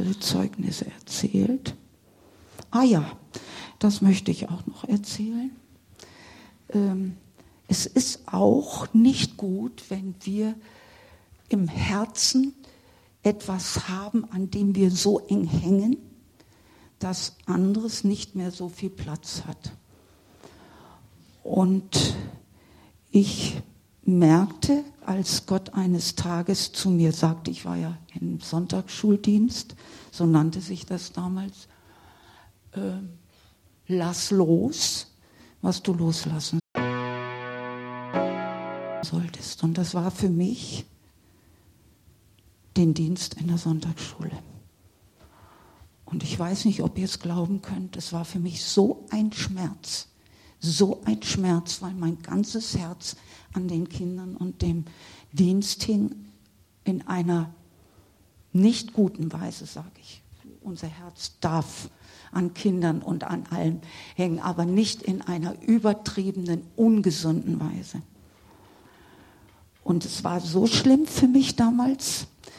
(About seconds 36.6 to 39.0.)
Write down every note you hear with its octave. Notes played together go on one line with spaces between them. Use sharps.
B2 B3 F#4
F#3 C#4 E4 G#4